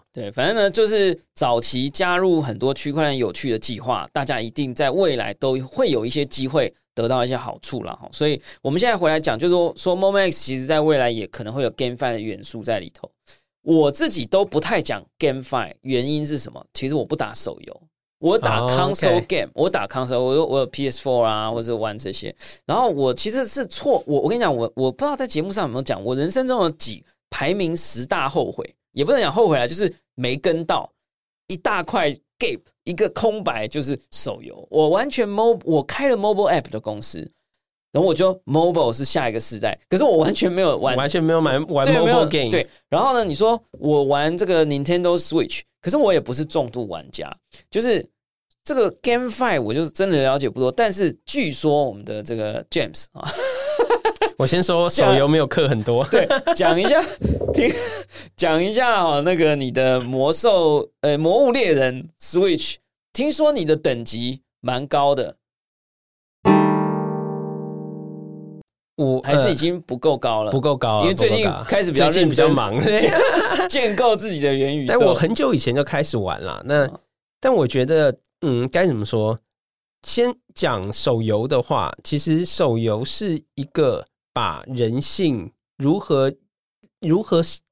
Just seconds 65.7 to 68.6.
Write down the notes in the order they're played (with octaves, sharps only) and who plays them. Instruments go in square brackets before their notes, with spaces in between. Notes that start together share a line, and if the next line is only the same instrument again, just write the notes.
[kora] D#3 G3 A3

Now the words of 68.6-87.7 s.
我还是已经不够高了，不够高，因为最近开始比较近比较忙，建构自己的元宇宙。但我很久以前就开始玩了，那但我觉得嗯，该怎么说？先讲手游的话，其实手游是一个把人性如何如何